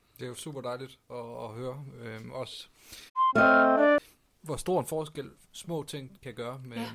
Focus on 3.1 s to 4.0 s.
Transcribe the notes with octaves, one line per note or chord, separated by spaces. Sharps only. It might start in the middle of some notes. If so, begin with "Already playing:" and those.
C6
A3 C4 D#5 F6
D4 D5